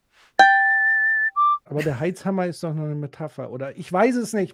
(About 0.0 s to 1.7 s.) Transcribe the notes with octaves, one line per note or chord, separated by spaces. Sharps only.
G5 A6
D6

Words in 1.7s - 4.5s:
Aber der Heizhammer ist doch nur eine Metapher. Oder ich weiß es nicht.